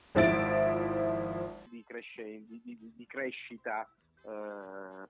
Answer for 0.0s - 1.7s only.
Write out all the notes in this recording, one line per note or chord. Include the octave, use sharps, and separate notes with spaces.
G#1 F3 E4 A6 D7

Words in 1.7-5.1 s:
di, cresce- di- di- di crescita eh,